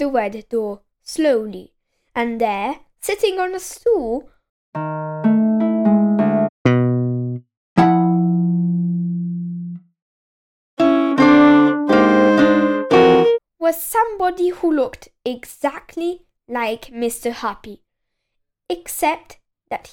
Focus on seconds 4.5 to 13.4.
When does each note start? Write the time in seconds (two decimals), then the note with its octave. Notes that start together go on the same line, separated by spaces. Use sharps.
4.75 D#3
5.24 A3
5.60 E4
5.85 G#3
6.19 D2
6.65 B2
7.77 F3 E4 F#5 B5
10.80 C#4 E4
11.18 D3 C4 D4 C5 D5
11.89 G#2 A#3 G4 C5
12.37 G#3 D4
12.91 F2 E3 F#4 A#4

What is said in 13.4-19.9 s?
was somebody who looked exactly like Mr. Happy, except that